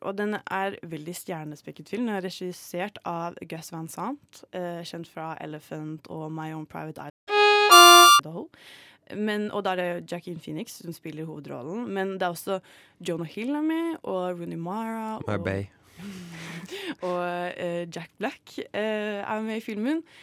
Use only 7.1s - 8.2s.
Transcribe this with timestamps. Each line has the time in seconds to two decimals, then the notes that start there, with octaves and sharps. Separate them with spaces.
7.31 G#4
7.71 F4 D6 F6